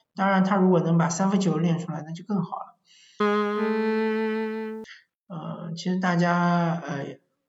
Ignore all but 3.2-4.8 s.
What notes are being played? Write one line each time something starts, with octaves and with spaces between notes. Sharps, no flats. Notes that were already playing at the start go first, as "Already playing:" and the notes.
Already playing: G#3
A3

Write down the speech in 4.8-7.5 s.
呃，其实大家呃